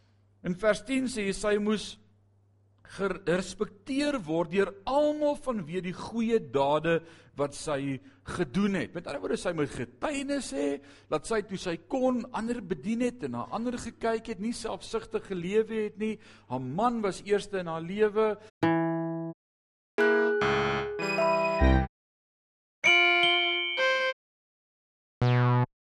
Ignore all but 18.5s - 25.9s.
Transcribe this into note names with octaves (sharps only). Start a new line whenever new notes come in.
E3
A#3 E4 G#4 F#6
C#2 A2
E3 G3 D#7
E5 B5
C2 G5 A#6
F4 C#7 D7 F#7
G7
C5
B2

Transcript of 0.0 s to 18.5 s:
In vers 10 sê hy sy moes gerespekteer word deur almal vanweë die goeie dade wat sy gedoen het. Met ander woorde, sy moet getuienis hê dat sy toe sy kon ander bedien het en na ander gekyk het, nie selfsugtig gelewe het nie. Haar man was eerste in haar lewe